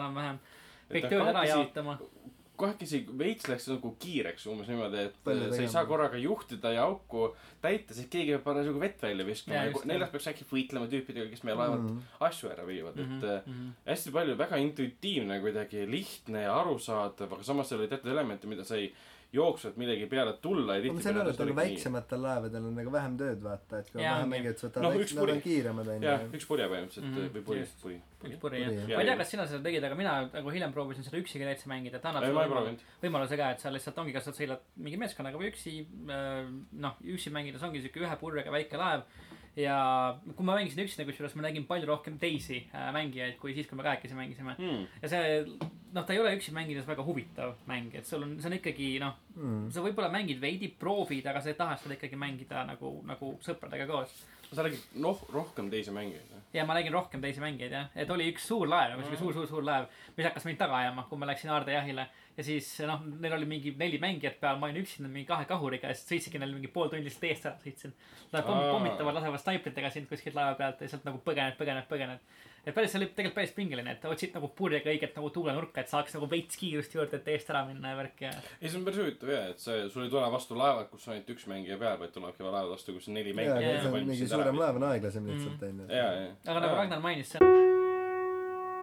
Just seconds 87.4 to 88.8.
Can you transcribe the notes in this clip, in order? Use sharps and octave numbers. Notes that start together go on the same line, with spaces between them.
F#4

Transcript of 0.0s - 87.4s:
enam-vähem. kõik tööd ära jaotama. Kohakesi veits läks nagu kiireks umbes niimoodi, et Palju sa ei saa korraga juhtida ja auku täita, siis keegi peab parasjagu vett välja viskama ja neljas peaks äkki võitlema tüüpidega, kes meie laevalt Mhm. asju ära viivad, et Mhm, äh, mhm. hästi palju väga intuitiivne kuidagi lihtne ja arusaadav, aga samas seal oli teatud elemente, mida sa ei jooksvalt millegi peale tulla ja ma saan aru, et nagu väiksematel laevadel on nagu vähem tööd, vaata, et kui on vähem ongi. mängijad, siis väiksed, üks nad on kiiremad, jah, onju. üks purje põhimõtteliselt Mhm, või puri puri, puri jah. Ma ei tea, kas sina seda tegid, aga mina nagu hiljem proovisin seda üksi ka täitsa mängida, et annab sulle võimaluse ka, et sa lihtsalt ongi, kas sa sõidad mingi meeskonnaga või üksi. noh, üksi mängides ongi siuke ühe purjega väike laev. ja kui ma mängisin üksinda, kusjuures ma nägin palju rohkem teisi äh, mängijaid kui siis, kui me kahekesi mängisime. Hmm. ja see, noh, ta ei ole üksi mängides väga huvitav mäng, et sul on, see on ikkagi noh, Mm. sa võib-olla mängid veidi, proovid, aga sa ei taha seda ikkagi mängida nagu, nagu sõpradega koos. Sa räägid noh, rohkem teisi mängijaid, jah? ja ma nägin rohkem teisi mängijaid jah, et oli üks suur laev, siuke suur, suur, suur laev, mis hakkas mind taga ajama, kui ma läksin aardejahile. ja siis noh, neil oli mingi neli mängijat peal, ma olin üksinda mingi kahe kahuriga ja siis sõitsingi neil mingi pool tundi lihtsalt eest ära sõitsin. Nad pommitavad, lasevad snaipritega sind kuskilt laeva pealt ja lihtsalt nagu põgened, põgened, põgened. Et päris, see oli tegelikult päris pingeline, et otsid nagu purjega õiget nagu tuulenurka, et saaks nagu veits kiirust juurde, et eest ära minna ja värk ja. ei, see on päris huvitav jah, et see, sul ei tule vastu laevad, kus on ainult üks mängija peal, vaid tulebki laevad vastu, kus on neli mängijat mingi suurem. laev on aeglasem lihtsalt onju. ja, ja. aga nagu Ragnar mainis, see